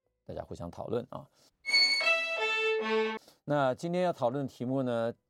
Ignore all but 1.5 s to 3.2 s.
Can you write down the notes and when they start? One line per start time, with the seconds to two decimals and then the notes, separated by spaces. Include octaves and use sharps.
1.68 C#7
2.03 E5
2.39 A4
2.79 A3